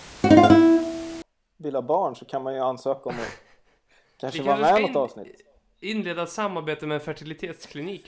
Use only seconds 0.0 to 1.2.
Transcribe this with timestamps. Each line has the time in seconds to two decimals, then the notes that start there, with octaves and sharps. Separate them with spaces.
0.24 F#4
0.30 D#4
0.37 F4
0.43 F5
0.50 E4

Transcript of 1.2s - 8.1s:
vill ha barn så kan man ju ansöka om att kanske vara med i något in- avsnitt. Inleda ett samarbete med en fertilitetsklinik.